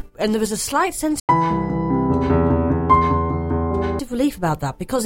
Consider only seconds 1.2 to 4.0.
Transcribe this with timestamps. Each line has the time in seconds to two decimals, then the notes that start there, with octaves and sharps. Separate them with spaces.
1.29 E3 B5
1.50 C2
1.69 E3
1.90 C3
2.10 E2
2.30 E2
2.50 E2
2.70 E2
2.90 E2 C6
3.10 E2
3.30 E2
3.50 E2
3.70 G3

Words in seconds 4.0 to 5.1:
of relief about that because